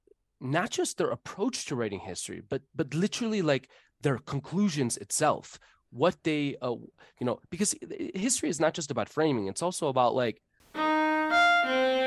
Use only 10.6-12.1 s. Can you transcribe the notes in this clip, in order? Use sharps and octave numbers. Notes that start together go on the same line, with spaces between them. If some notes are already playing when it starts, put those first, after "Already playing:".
D#4
F5
C4